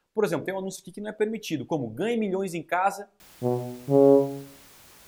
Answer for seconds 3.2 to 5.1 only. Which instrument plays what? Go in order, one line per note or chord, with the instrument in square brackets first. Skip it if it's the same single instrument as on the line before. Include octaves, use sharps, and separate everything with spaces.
[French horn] B2
C#3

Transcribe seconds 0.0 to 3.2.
Por exemplo, tem um anúncio aqui que não é permitido, como ganhe milhões em casa,